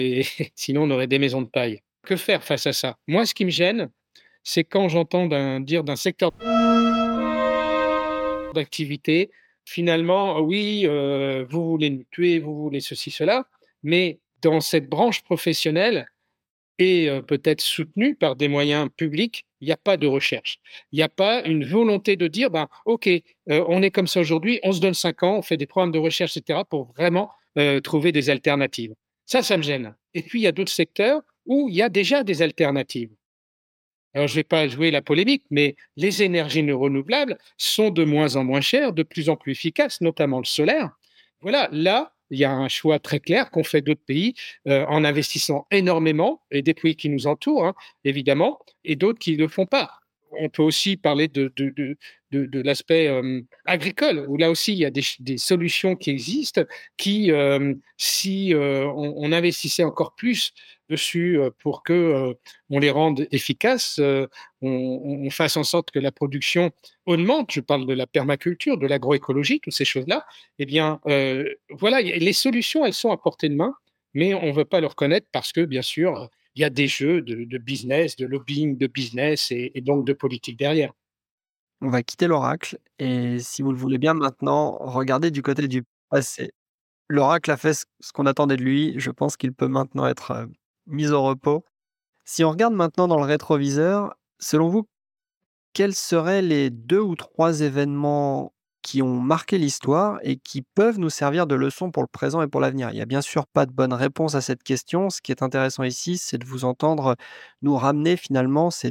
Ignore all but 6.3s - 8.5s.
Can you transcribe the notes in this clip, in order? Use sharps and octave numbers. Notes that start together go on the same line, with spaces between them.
A#3 E5
D#4 C5